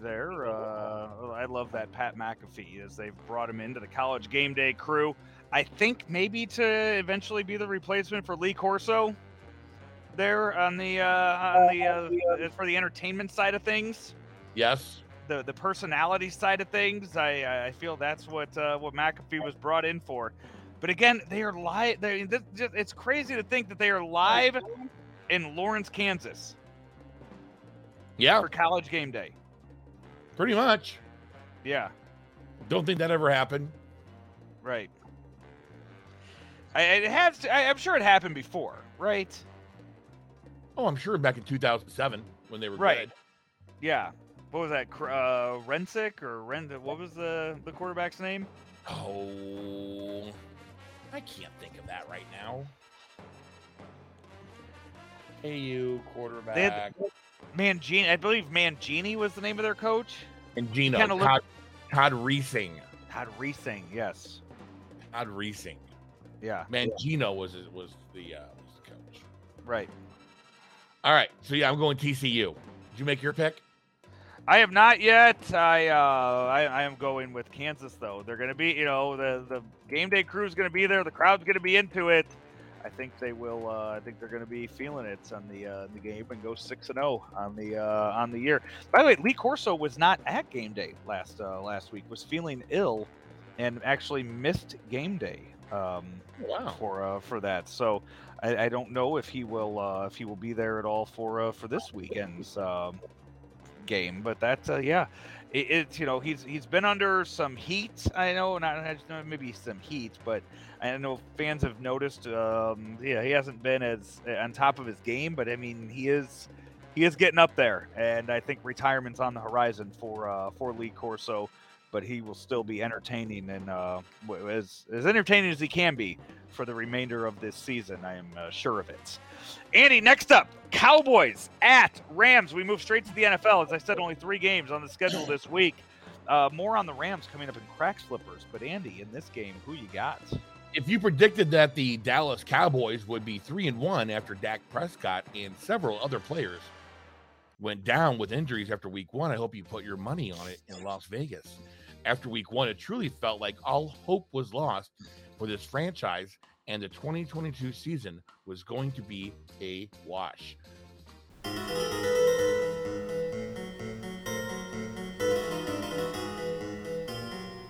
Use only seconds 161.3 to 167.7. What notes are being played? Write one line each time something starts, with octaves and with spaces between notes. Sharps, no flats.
G#2 F4 G4
E4 F#4
E3 F4 G4
G#4
G4 A4
G#2 G#4 A#4
A4 B4
E3 A4 B4
A#4 C5
G#2 A4 B4
E3
G#2
E3
A2
F#3
A2
F#3
A2 A#4 C5
F#3
A2
F#3
G#2 A4 B4
F4
E4 F#4
E3
D#4 F4
G#2 D4 E4
D#4 F4
E3
E4 F#4
G#2 F#4 G#4
E3
G#2
E3
A#2 F4 G4
F#3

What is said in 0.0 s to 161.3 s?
there. Uh, I love that Pat McAfee as they've brought him into the college game day crew. I think maybe to eventually be the replacement for Lee Corso there on the uh, on the uh, for the entertainment side of things. Yes. The the personality side of things. I I feel that's what uh, what McAfee was brought in for. But again, they are live. It's crazy to think that they are live in Lawrence, Kansas. Yeah. For college game day. Pretty much. Yeah. Don't think that ever happened. Right. I, it has. To, I, am sure it happened before, right? Oh, I'm sure back in 2007 when they were right. Good. Yeah. What was that? Uh, Rensick or Ren? What was the the quarterback's name? Oh, I can't think of that right now. KU quarterback. Mangini, I believe Mangini was the name of their coach. And Gino. Todd, looked... Todd Reesing. Todd Reesing, yes. Todd Reesing. Yeah. Mangino was was the uh, was the coach. Right. All right. So yeah, I'm going TCU. Did you make your pick? I have not yet. I, uh, I, I am going with Kansas though. They're going to be, you know, the the game day crew is going to be there. The crowd's going to be into it. I think they will. Uh, I think they're going to be feeling it on the uh, the game and go six and zero oh on the uh, on the year. By the way, Lee Corso was not at game day last uh, last week. Was feeling ill, and actually missed game day um, wow. for uh, for that. So I, I, don't know if he will uh, if he will be there at all for uh, for this weekend's um, game. But that's uh, yeah, it, it's you know he's he's been under some heat. I know not maybe some heat, but I know fans have noticed. Um, yeah, he hasn't been as uh, on top of his game, but I mean he is he is getting up there, and I think retirement's on the horizon for uh, for Lee Corso but he will still be entertaining and uh, as as entertaining as he can be for the remainder of this season. I am uh, sure of it. Andy, next up, Cowboys at Rams. We move straight to the NFL. As I said, only three games on the schedule this week. Uh, more on the Rams coming up in crack slippers. But Andy, in this game, who you got? If you predicted that the Dallas Cowboys would be three and one after Dak Prescott and several other players went down with injuries after week one, I hope you put your money on it in Las Vegas after week one, it truly felt like all hope was lost for this franchise, and the 2022 season was going to be a wash.